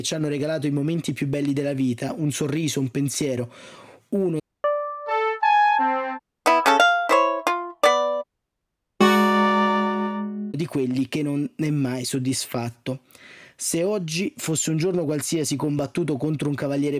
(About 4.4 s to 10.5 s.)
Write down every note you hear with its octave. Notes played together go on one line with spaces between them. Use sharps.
D5
A4
G#5 A5
C4
B3 E4
C#3 C#4 A4
F5
E4 C5 C#5
F4
B3 D5
G#3 F#4 D5 A#5